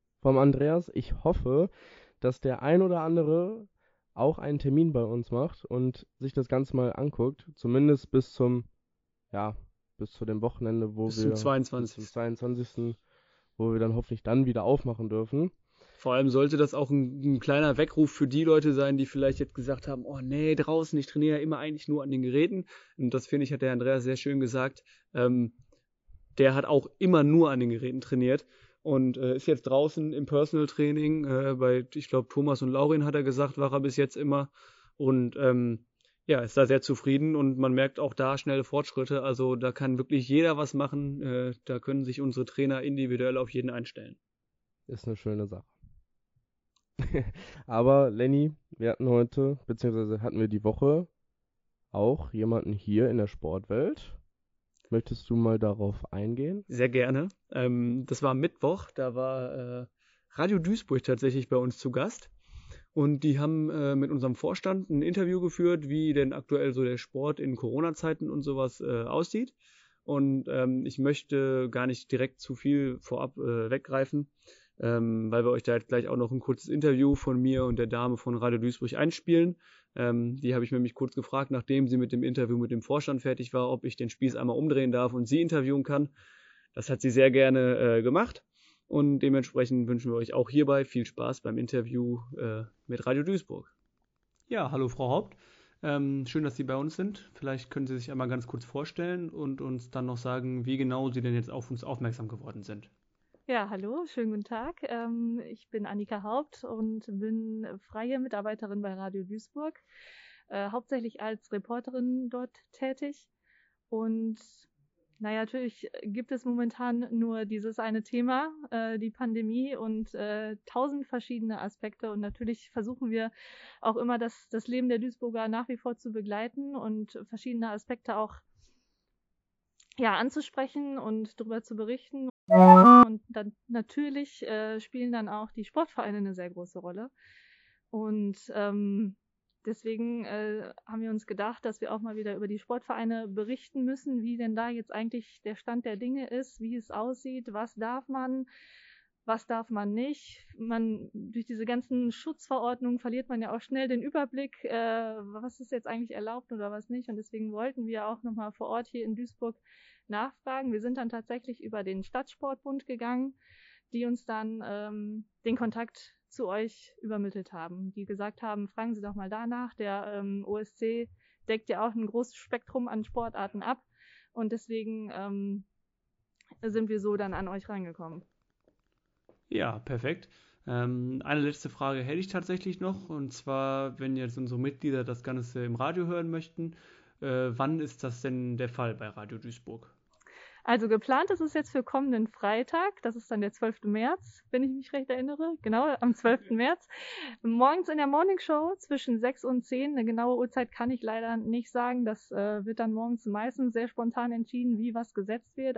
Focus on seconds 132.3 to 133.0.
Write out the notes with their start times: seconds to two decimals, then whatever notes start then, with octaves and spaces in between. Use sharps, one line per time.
132.50 F#3 E5
132.59 F#5
132.67 A5
132.76 E6
132.84 B3 D6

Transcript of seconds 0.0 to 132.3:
vom Andreas. Ich hoffe, dass der ein oder andere auch einen Termin bei uns macht und sich das Ganze mal anguckt. Zumindest bis zum, ja, bis zu dem Wochenende, wo Bis wir zum 22. bis zum 22. wo wir dann hoffentlich dann wieder aufmachen dürfen. Vor allem sollte das auch ein, ein kleiner Weckruf für die Leute sein, die vielleicht jetzt gesagt haben, oh nee, draußen, ich trainiere ja immer eigentlich nur an den Geräten. Und das finde ich, hat der Andreas sehr schön gesagt. Ähm, der hat auch immer nur an den Geräten trainiert und äh, ist jetzt draußen im Personal Training. Äh, bei, ich glaube, Thomas und Laurin hat er gesagt, war er bis jetzt immer. Und ähm, ja, ist da sehr zufrieden und man merkt auch da schnelle Fortschritte. Also da kann wirklich jeder was machen. Äh, da können sich unsere Trainer individuell auf jeden einstellen. Ist eine schöne Sache. Aber Lenny, wir hatten heute, beziehungsweise hatten wir die Woche auch jemanden hier in der Sportwelt. Möchtest du mal darauf eingehen? Sehr gerne. Ähm, das war Mittwoch, da war äh, Radio Duisburg tatsächlich bei uns zu Gast. Und die haben äh, mit unserem Vorstand ein Interview geführt, wie denn aktuell so der Sport in Corona-Zeiten und sowas äh, aussieht. Und ähm, ich möchte gar nicht direkt zu viel vorab äh, weggreifen, ähm, weil wir euch da jetzt gleich auch noch ein kurzes Interview von mir und der Dame von Radio Duisburg einspielen. Ähm, die habe ich nämlich kurz gefragt, nachdem sie mit dem Interview mit dem Vorstand fertig war, ob ich den Spieß einmal umdrehen darf und sie interviewen kann. Das hat sie sehr gerne äh, gemacht. Und dementsprechend wünschen wir euch auch hierbei viel Spaß beim Interview äh, mit Radio Duisburg. Ja, hallo Frau Haupt. Ähm, schön, dass Sie bei uns sind. Vielleicht können Sie sich einmal ganz kurz vorstellen und uns dann noch sagen, wie genau Sie denn jetzt auf uns aufmerksam geworden sind. Ja, hallo, schönen guten Tag. Ähm, ich bin Annika Haupt und bin freie Mitarbeiterin bei Radio Duisburg, äh, hauptsächlich als Reporterin dort tätig und naja, natürlich gibt es momentan nur dieses eine Thema, äh, die Pandemie und äh, tausend verschiedene Aspekte. Und natürlich versuchen wir auch immer das, das Leben der Duisburger nach wie vor zu begleiten und verschiedene Aspekte auch ja, anzusprechen und darüber zu berichten.